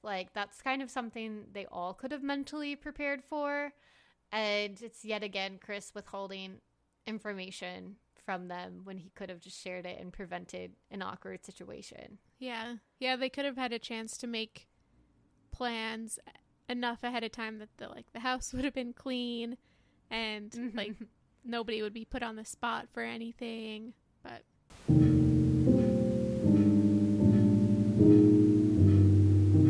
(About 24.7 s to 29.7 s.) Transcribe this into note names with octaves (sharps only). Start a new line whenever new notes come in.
F1 D#2 D#3
A#2 G3 C4
G#2 D#3 G3 D4 G4
A#1 G#2 G3 D4
A#1 G#2 D#3 G#3 D#4
G1 G2 D#3 G3
C3 D#3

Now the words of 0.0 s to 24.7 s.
Like, that's kind of something they all could have mentally prepared for. And it's yet again Chris withholding information from them when he could have just shared it and prevented an awkward situation. Yeah. Yeah, they could have had a chance to make plans enough ahead of time that the like the house would have been clean and mm-hmm. like nobody would be put on the spot for anything. But